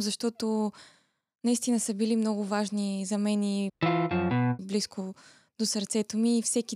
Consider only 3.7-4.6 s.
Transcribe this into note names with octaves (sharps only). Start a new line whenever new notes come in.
E3 F4
F#2 F3
B2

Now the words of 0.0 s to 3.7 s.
защото наистина са били много важни за мен и